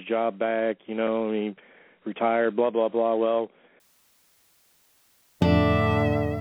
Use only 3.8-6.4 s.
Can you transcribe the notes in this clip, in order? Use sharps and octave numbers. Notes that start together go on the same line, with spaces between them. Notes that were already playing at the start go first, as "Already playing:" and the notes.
F2 A2 D3 D4 E5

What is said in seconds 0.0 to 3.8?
job back, you know, and he retired, blah, blah, blah. Well,